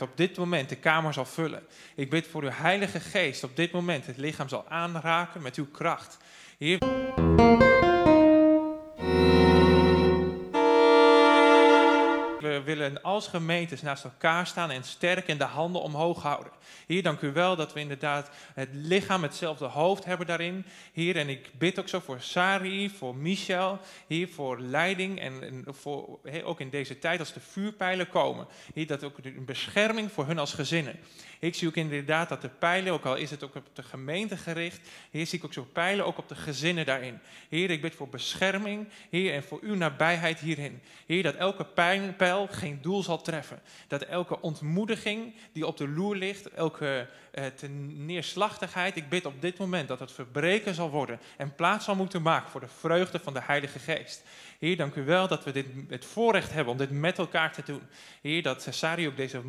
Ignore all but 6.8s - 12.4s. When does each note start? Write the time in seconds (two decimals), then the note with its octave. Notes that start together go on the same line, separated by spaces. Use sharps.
6.82 C4
7.18 E2
7.39 A#3
7.61 C5
7.82 F4
8.06 D#4
9.00 E2 F#3 C4 F#4 A#4 E6
10.54 D4 E4 A#4